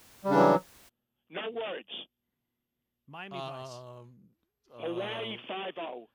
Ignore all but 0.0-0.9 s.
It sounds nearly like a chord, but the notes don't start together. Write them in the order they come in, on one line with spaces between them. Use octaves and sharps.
G3 C#3 D4 E3 F#3